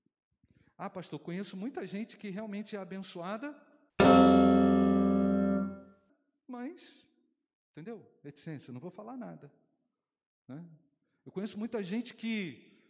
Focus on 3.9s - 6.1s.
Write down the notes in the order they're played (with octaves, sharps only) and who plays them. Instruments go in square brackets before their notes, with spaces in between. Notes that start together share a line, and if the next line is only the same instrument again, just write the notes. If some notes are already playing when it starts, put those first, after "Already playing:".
[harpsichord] F2 F#3 [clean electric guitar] G3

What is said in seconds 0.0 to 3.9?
Ah, pastor, conheço muita gente que realmente é abençoada,